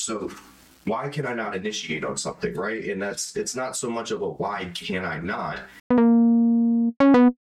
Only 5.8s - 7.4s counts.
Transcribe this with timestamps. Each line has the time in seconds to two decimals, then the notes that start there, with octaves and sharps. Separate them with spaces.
5.90 B3
5.98 A#3
7.00 C#4
7.14 B3